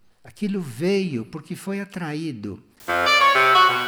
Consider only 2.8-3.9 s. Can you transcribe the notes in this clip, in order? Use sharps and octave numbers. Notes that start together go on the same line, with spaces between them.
F2
D5
C#5
C3
F#4
B2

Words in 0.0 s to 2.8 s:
aquilo veio porque foi atraído,